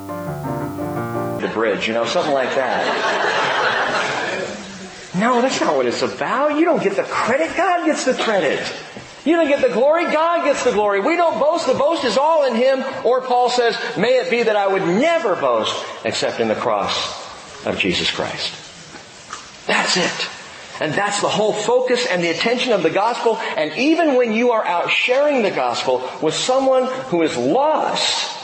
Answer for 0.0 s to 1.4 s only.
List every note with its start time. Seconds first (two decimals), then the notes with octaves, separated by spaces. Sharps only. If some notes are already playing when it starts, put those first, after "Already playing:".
Already playing: G2
0.08 F3 D4 F4
0.27 D2
0.44 C3 A#3 D4 F4
0.60 G2
0.78 D3 F3 D4
0.96 A#2
1.13 F3 D4 G4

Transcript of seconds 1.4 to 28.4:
the bridge. You know, something like that. No, that's not what it's about. You don't get the credit. God gets the credit. You don't get the glory. God gets the glory. We don't boast. The boast is all in Him. Or Paul says, may it be that I would never boast except in the cross of Jesus Christ. That's it. And that's the whole focus and the attention of the gospel. And even when you are out sharing the gospel with someone who is lost,